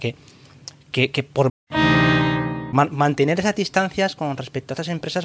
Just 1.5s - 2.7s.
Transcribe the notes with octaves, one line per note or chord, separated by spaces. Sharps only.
D2 C3 E3 D#4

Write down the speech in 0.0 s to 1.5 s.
que, que, que por